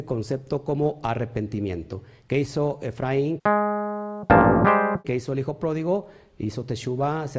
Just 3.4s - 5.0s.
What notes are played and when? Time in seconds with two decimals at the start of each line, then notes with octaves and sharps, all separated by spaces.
3.45 G#3
4.30 A1 G2 A#2 F3 A#3 A5
4.65 G3 G#3 G4 C5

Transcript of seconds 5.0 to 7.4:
¿Qué hizo el hijo pródigo? Hizo Teshuvah, se